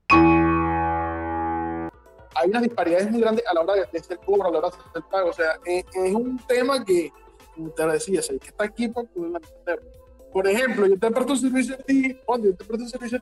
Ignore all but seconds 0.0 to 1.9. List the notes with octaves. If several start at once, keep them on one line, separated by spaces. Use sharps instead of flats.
E2 C#6 D#7